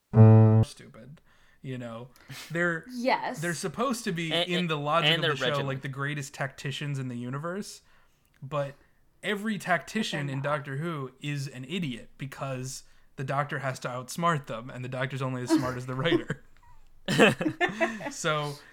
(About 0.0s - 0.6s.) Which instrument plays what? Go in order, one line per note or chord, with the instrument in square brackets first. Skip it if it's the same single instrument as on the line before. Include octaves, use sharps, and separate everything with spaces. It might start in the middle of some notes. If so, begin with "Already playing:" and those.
[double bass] A2